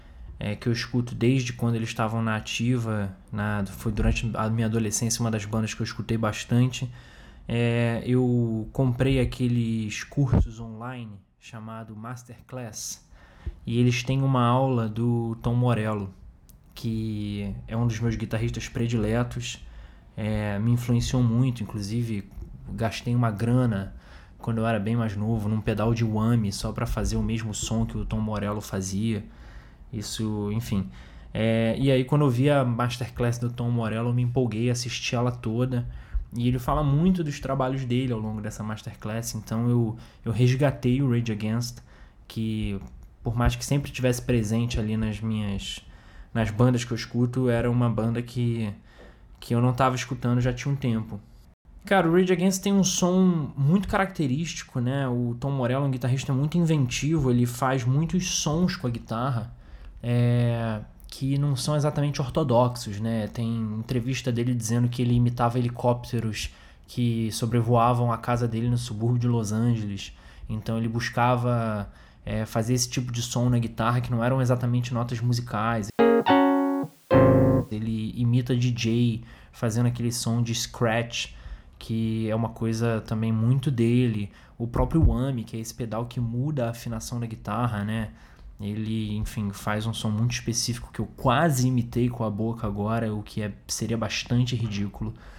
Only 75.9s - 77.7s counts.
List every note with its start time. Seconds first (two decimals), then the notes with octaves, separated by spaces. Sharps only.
75.99 A#3 C#4 G#4
76.26 C#4 F#4 F#5 A5 A#5
77.11 G#1 C3 C#4 F4 C5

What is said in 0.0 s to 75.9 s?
é, que eu escuto desde quando eles estavam na ativa, na, foi durante a minha adolescência uma das bandas que eu escutei bastante. É, eu comprei aqueles cursos online chamado Masterclass e eles têm uma aula do Tom Morello, que é um dos meus guitarristas prediletos, é, me influenciou muito, inclusive gastei uma grana quando eu era bem mais novo num pedal de whammy só para fazer o mesmo som que o Tom Morello fazia. Isso, enfim. É, e aí quando eu vi a masterclass do Tom Morello, eu me empolguei, assisti ela toda. E ele fala muito dos trabalhos dele ao longo dessa masterclass, então eu, eu resgatei o Rage Against, que por mais que sempre tivesse presente ali nas minhas nas bandas que eu escuto, era uma banda que que eu não estava escutando já tinha um tempo. Cara, o Rage Against tem um som muito característico, né? O Tom Morello é um guitarrista muito inventivo, ele faz muitos sons com a guitarra é, que não são exatamente ortodoxos, né? Tem entrevista dele dizendo que ele imitava helicópteros que sobrevoavam a casa dele no subúrbio de Los Angeles. Então ele buscava é, fazer esse tipo de som na guitarra que não eram exatamente notas musicais.